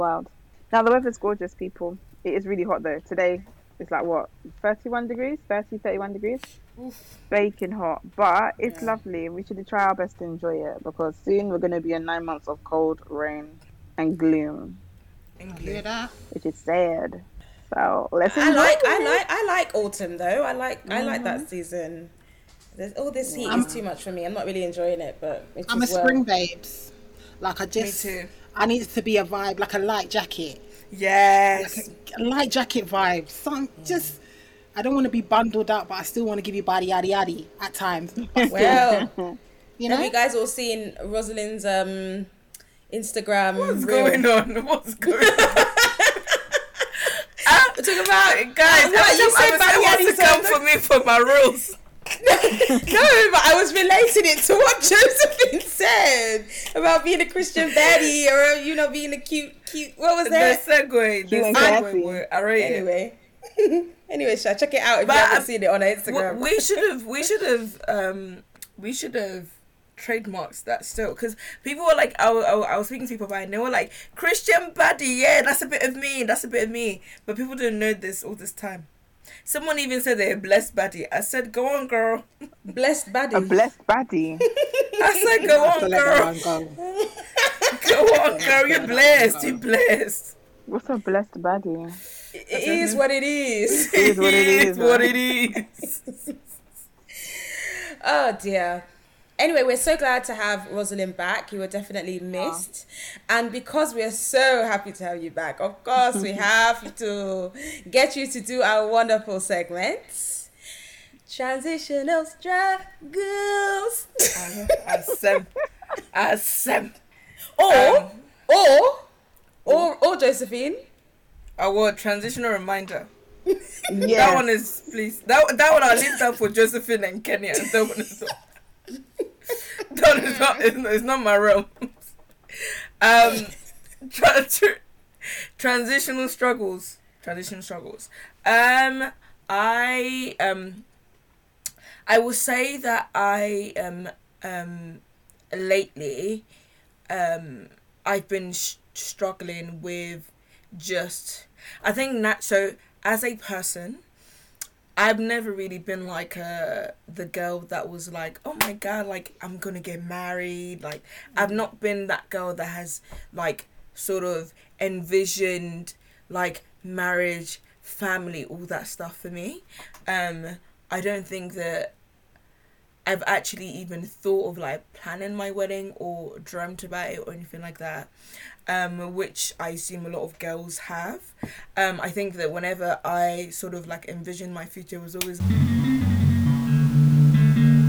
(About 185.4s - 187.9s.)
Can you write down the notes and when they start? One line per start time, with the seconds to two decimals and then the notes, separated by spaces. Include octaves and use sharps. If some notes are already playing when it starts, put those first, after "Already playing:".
Already playing: F#2
185.50 A3
185.56 C#3 B3
185.67 A#3
185.78 C#3
185.84 C4
186.01 F#2 B3
186.10 A#3
186.20 C#3 A3
186.29 A#3
186.45 C#3
186.67 D3
186.90 D3
187.12 D3
187.34 D3 A3
187.56 D3 A#3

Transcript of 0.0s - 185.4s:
wild. Now, the weather's gorgeous, people. It is really hot, though. Today, it's like what? 31 degrees? 30, 31 degrees? Baking hot. But it's Yeah. lovely. and We should try our best to enjoy it because soon we're going to be in nine months of cold, rain, and gloom, Hear that? which is sad. So let's I like it. I like I like autumn though. I like I like that season. There's, all this heat is too much for me. I'm not really enjoying it, but it's I'm a just well. spring babes. Like I just, too. I need it to be a vibe, like a light jacket, Yes. a light jacket vibe. Some just, I don't want to be bundled up, but I still want to give you body yaddy yaddy at times. Well, You have you guys all seen Rosalind's um Instagram? What's reel? going on? What's going on? We're talking about Guys, what you time said I about say wants Yanni to come for me for my rules. No, but I was relating it to what Josephine said about being a Christian baddie or you know being a cute cute. What was The that? segue, the Cute and segue classy. word. I rate. Anyway, anyway, shall I check it out if But you haven't I- seen it on her W- Instagram? We should have, we should have, um, we should have trademarks that still because people were like, I, I, I was speaking to people about it and they were like, Christian buddy, yeah, that's a bit of me, that's a bit of me. But people didn't know this all this time. Someone even said they're blessed buddy. I said, go on, girl. Blessed baddie. A blessed baddie. I said, go I have to on, girl. that go. Go on, girl. You're blessed. You're blessed. What's a blessed baddie? it is what it is. It is what it is, it is, what it is. Oh dear. Anyway, we're so glad to have Rosalind back. You were definitely missed. And because we're so happy to have you back, of course, we have to get you to do our wonderful segments. Transitional struggles. Asem. Asem. Or, Um, or, or, or Josephine. Our transitional reminder. That one is please. That that one I'll leave that for Josephine and Kenya. That one is one is not. It's not, it's not my realm. Um, tra- tra- transitional struggles. Transitional struggles. Um, I um, I will say that I um um lately um I've been sh- struggling with just I think that so as a person I've never really been like uh the girl that was like oh my god like I'm gonna get married like I've not been that girl that has like sort of envisioned like marriage family all that stuff for me um I don't think that I've actually even thought of like planning my wedding or dreamt about it or anything like that. Um, which I assume a lot of girls have. Um, I think that whenever I sort of like envision my future, was always